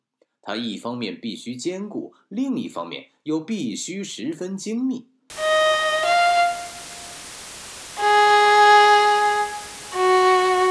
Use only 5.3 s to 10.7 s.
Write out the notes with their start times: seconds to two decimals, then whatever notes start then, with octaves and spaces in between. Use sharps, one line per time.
5.40 D#5
6.05 F5
8.01 G#4
9.97 F#4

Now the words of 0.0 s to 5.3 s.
它一方面必须坚固，另一方面又必须十分精密，